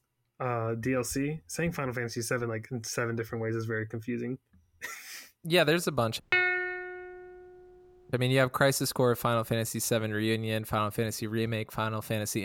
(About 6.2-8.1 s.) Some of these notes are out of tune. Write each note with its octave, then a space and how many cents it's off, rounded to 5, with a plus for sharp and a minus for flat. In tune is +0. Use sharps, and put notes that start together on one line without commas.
F#4 -35